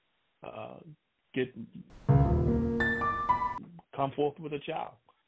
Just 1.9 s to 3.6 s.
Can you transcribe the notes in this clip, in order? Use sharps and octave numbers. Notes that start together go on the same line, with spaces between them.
C#2
D#1
A#3
A6
D6
B5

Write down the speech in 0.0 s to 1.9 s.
uh, get